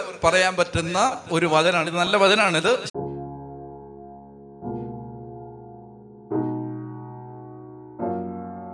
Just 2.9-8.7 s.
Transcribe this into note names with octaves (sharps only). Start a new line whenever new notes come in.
C#2 C#3 F3 G#3
C#2 B2 A#3 F4
B2 G#3 D#4
F#2 F3 A#3 C#4 F4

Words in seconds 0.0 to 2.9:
പറയാൻ പറ്റുന്ന ഒരു വചനാണ്. ഇത് നല്ല വചനാണിത്.